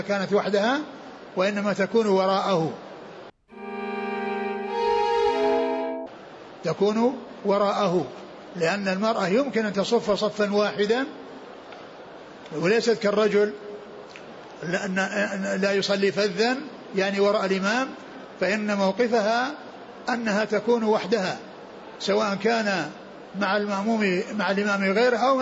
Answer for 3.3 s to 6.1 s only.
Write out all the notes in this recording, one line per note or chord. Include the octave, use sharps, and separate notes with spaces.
G#3 A#3 G4
G#4 A#4
C4 E4